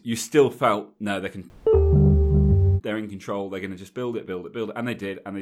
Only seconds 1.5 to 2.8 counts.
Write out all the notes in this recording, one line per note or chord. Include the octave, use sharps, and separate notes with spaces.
A4
D#2 G4
D3 G3
D2
D3 G3
F#2